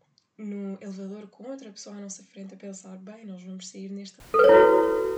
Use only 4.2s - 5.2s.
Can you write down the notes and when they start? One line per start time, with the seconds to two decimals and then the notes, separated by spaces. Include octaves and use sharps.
4.34 A4
4.39 B4
4.44 C#5
4.49 E4
4.54 F#4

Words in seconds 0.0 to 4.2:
no elevador com outra pessoa à nossa frente a pensar: bem, nós vamos sair neste